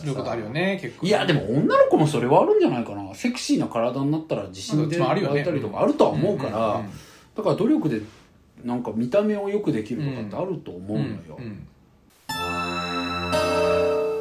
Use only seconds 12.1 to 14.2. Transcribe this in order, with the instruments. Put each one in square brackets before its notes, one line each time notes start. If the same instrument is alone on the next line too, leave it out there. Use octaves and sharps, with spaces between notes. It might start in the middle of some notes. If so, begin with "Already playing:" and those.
[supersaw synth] F2 E6 [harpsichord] A5
[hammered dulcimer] D3 [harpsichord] D#4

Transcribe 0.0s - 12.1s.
そういうことあるよね結構いやでも女の子もそれはあるんじゃないかな。セクシーな体になったら自信でもあるよね。湧いたりとかあるとは思うから、うんうんだから努力でなんか見た目を良くできるとかってあると思うのよ、うんうん